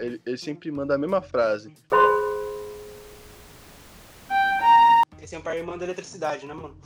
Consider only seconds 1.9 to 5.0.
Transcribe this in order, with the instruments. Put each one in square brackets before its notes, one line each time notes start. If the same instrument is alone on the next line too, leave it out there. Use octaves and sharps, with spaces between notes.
[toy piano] G#4 C5 B5 C6
[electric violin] G5
A#5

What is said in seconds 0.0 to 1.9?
Ele, ele sempre manda a mesma frase.